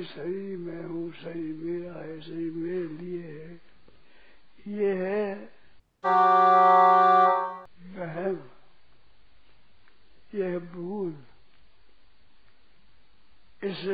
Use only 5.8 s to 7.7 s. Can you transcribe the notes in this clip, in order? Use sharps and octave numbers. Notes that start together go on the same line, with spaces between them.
F#3 G4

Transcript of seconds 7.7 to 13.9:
वहम यह है भूल, इससे